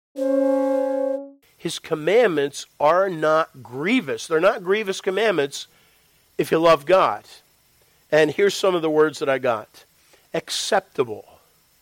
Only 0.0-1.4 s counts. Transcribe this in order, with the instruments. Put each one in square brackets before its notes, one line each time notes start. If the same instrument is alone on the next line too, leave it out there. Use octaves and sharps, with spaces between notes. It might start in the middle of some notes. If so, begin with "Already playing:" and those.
[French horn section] C#4 [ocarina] C5